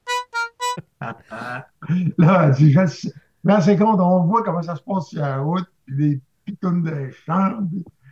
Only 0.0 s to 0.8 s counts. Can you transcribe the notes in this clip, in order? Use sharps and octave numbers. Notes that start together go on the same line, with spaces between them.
B4
A#4
B4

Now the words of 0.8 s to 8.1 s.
Là, elle dit, je sais. Mais c'est compte, on voit comment ça se passe sur la route, puis des pitounes de chambre.